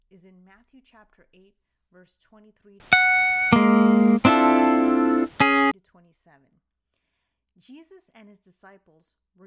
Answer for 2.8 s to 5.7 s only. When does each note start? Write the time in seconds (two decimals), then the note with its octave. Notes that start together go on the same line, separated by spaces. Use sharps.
2.93 F#5
3.53 G#3 A#3
4.25 C4 D4 E4 F4 A4
5.40 C#4 G#4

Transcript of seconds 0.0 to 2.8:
is in Matthew chapter 8, verse 23